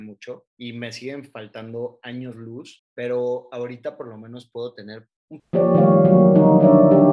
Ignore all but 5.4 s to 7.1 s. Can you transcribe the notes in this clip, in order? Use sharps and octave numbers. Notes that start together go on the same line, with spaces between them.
F3 A#3 G4 C#5 D5
D#3 G3 A3 C#5 F5
F#3 A#3
D3 F3 D#4
D4 C#5 D5 E5
D4 G4